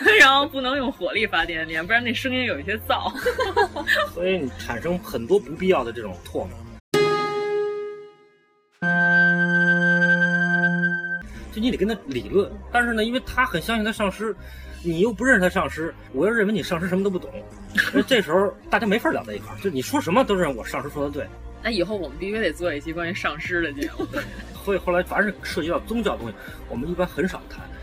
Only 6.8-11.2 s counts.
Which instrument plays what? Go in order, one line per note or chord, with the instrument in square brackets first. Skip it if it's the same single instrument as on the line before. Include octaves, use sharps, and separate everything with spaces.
[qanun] G#4
[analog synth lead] F3 [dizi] G6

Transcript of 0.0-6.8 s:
然后不能用火力发电的电，不然那声音有一些噪。所以你产生很多不必要的这种唾沫。